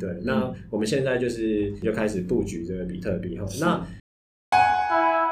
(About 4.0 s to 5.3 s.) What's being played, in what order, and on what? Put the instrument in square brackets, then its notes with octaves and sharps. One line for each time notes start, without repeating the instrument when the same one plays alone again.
[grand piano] F#5 G#5
[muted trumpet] E4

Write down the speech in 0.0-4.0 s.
对，那我们现在就是就开始布局这个比特币哈。那